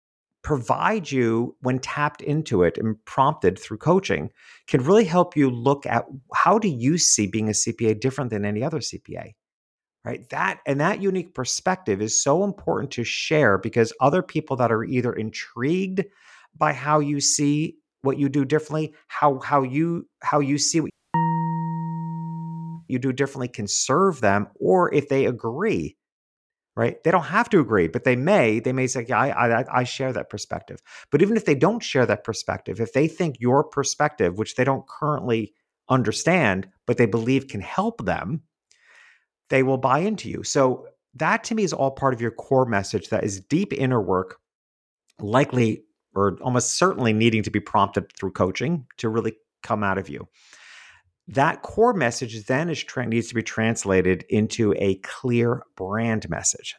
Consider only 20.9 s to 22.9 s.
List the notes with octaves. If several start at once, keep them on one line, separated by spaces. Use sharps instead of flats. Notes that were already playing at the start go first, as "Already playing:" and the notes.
E3 A#5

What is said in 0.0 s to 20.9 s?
provide you when tapped into it and prompted through coaching can really help you look at how do you see being a CPA different than any other CPA right? That and that unique perspective is so important to share because other people that are either intrigued by how you see what you do differently how how you how you see what